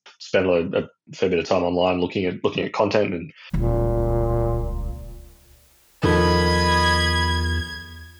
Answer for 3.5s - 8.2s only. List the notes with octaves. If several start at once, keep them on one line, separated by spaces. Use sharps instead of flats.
D#1 C#2 A#2
E2 D#3 F3 A4 D#5 B5 G#6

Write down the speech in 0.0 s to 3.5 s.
spend a, a, fair bit of time online looking at looking at content and